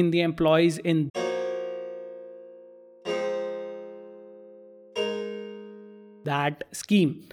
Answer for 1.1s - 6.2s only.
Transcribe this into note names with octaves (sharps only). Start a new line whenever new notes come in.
F3 A#3 D#4 F#4 C#5
F3 G#3 C4 D#4
G#3 D#4 A#4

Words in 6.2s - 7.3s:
that scheme.